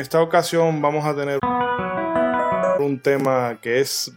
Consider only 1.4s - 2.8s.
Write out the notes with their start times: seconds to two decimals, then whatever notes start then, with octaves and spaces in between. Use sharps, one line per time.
1.43 B3
1.61 B4
1.79 F#3
1.97 E4
2.16 B3 E5
2.34 B4
2.39 D#5
2.52 F#3
2.63 C#5